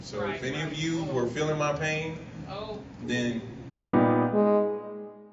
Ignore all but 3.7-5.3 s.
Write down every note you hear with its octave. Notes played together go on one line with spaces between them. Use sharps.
A#2 G3 B3 D#4 G4
G#3